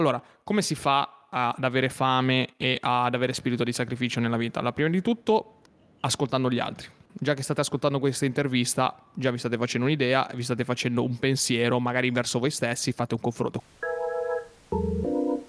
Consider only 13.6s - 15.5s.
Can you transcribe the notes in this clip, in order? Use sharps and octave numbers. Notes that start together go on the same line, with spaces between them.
A#4 B4 E5 G#5
E2 F#3 G#3 A4 A#4
C4 D4 F4 A#4 B4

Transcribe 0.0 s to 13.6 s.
Allora, come si fa ad avere fame e ad avere spirito di sacrificio nella vita? Allora, prima di tutto, ascoltando gli altri già che state ascoltando questa intervista, già vi state facendo un'idea, vi state facendo un pensiero, magari verso voi stessi, fate un confronto.